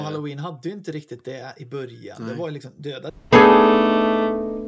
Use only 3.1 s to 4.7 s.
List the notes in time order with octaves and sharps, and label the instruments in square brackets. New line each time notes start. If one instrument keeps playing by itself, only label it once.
[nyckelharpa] A3 D6 [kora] B3 D4 [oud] D#4 G#4 A4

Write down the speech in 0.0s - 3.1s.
Halloween hade ju inte riktigt det i början. Det var ju liksom döda